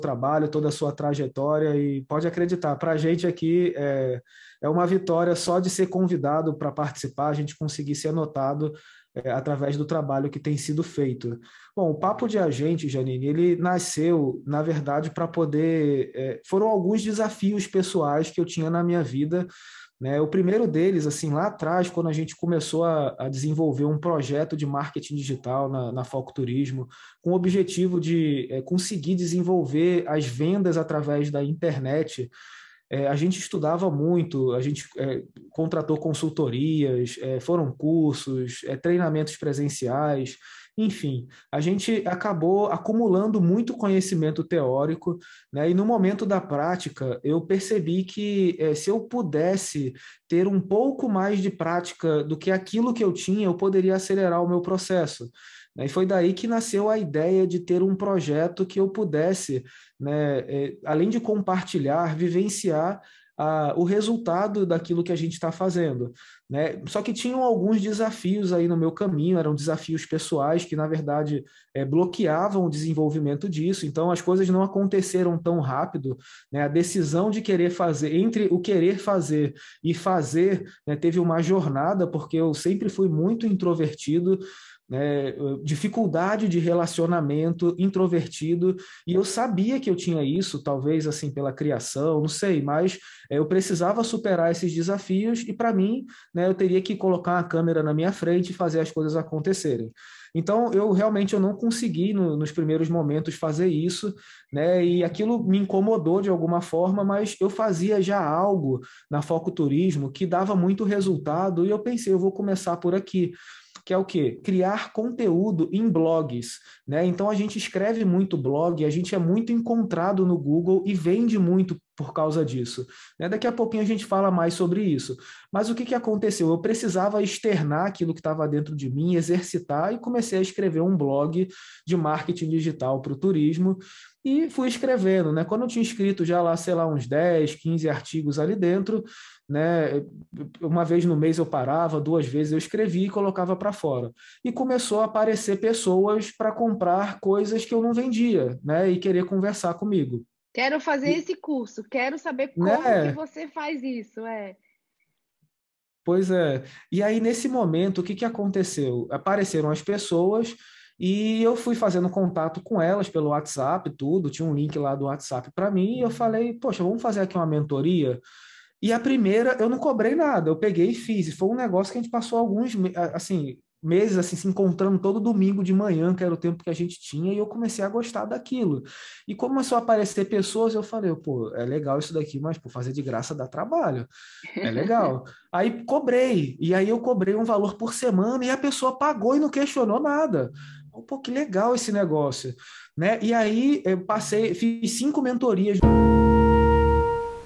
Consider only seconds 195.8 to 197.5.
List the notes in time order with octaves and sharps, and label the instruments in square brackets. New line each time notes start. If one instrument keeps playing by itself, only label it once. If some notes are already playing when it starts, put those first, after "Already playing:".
[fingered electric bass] D2 A2 C#3 [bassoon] A#4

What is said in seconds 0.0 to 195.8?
trabalho, toda a sua trajetória e pode acreditar, para a gente aqui é, é uma vitória só de ser convidado para participar, a gente conseguir ser notado é, através do trabalho que tem sido feito. Bom, o Papo de Agente, Janine, ele nasceu, na verdade, para poder. É, foram alguns desafios pessoais que eu tinha na minha vida né? O primeiro deles, assim, lá atrás, quando a gente começou a, a desenvolver um projeto de marketing digital na, na Foco Turismo, com o objetivo de é, conseguir desenvolver as vendas através da internet, é, a gente estudava muito, a gente é, contratou consultorias, foram cursos, treinamentos presenciais, enfim, a gente acabou acumulando muito conhecimento teórico, né? E no momento da prática, eu percebi que eh, se eu pudesse ter um pouco mais de prática do que aquilo que eu tinha, eu poderia acelerar o meu processo. Né? E foi daí que nasceu a ideia de ter um projeto que eu pudesse, né, eh, além de compartilhar, vivenciar o resultado daquilo que a gente está fazendo. Né? Só que tinham alguns desafios aí no meu caminho, eram desafios pessoais que, na verdade, é, bloqueavam o desenvolvimento disso, então as coisas não aconteceram tão rápido. Né? A decisão de querer fazer, entre o querer fazer e fazer, né, teve uma jornada, porque eu sempre fui muito introvertido né, dificuldade de relacionamento, introvertido, e eu sabia que eu tinha isso, talvez assim pela criação, não sei, mas é, eu precisava superar esses desafios e para mim, né, eu teria que colocar a câmera na minha frente e fazer as coisas acontecerem. Então, eu realmente eu não consegui no, nos primeiros momentos fazer isso, né? E aquilo me incomodou de alguma forma, mas eu fazia já algo na Foco Turismo que dava muito resultado e eu pensei, eu vou começar por aqui que é o quê? Criar conteúdo em blogs. Né? Então a gente escreve muito blog, a gente é muito encontrado no Google e vende muito por causa disso. Né? Daqui a pouquinho a gente fala mais sobre isso. Mas o que, que aconteceu? Eu precisava externar aquilo que estava dentro de mim, exercitar e comecei a escrever um blog de marketing digital para o turismo e fui escrevendo, né? Quando eu tinha escrito já lá, sei lá, uns 10, 15 artigos ali dentro, né? Uma vez no mês eu parava, duas vezes eu escrevia e colocava para fora. E começou a aparecer pessoas para comprar coisas que eu não vendia, né? E querer conversar comigo. Quero fazer e, esse curso, quero saber como né? que você faz isso, é. Pois é. E aí, nesse momento, o que, que aconteceu? Apareceram as pessoas e eu fui fazendo contato com elas pelo WhatsApp, tudo. Tinha um link lá do WhatsApp para mim. E eu falei, poxa, vamos fazer aqui uma mentoria. E a primeira eu não cobrei nada, eu peguei e fiz. E foi um negócio que a gente passou alguns, assim, meses assim se encontrando todo domingo de manhã, que era o tempo que a gente tinha, e eu comecei a gostar daquilo. E começou a aparecer pessoas, eu falei, pô, é legal isso daqui, mas por fazer de graça dá trabalho. É legal. aí cobrei, e aí eu cobrei um valor por semana e a pessoa pagou e não questionou nada. Pô, que legal esse negócio. Né? E aí eu passei, fiz cinco mentorias